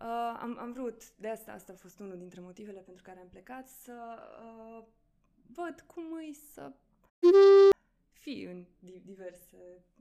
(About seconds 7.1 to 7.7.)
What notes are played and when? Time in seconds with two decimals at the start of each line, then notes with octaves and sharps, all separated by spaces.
7.23 F4
7.33 G4